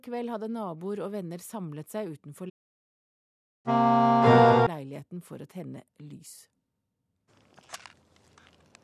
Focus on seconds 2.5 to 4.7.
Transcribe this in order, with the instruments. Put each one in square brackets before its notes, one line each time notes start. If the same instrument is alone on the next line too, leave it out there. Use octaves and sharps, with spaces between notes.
[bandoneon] C3 A#3
[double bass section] B2 [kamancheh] A#4 F5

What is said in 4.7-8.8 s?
leiligheten for å tenne lys.